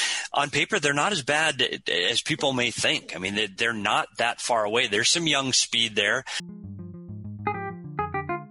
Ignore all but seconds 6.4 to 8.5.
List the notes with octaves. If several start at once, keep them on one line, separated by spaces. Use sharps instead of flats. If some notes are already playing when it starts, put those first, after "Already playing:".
Already playing: F3
G#3
G2
F3
F3
G#2
G#2
G#2
G#4
F3 G4
F3
D3
F2 G#4
D3 G4
G#3 F4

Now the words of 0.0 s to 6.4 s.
on paper they're not as bad as people may think. I mean they're not that far away. There's some young speed there.